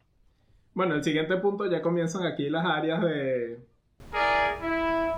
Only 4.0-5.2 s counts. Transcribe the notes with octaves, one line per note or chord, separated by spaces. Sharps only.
E4 G#4 A#4 D5
E4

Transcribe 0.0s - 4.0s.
Bueno, el siguiente punto ya comienzan aquí las áreas de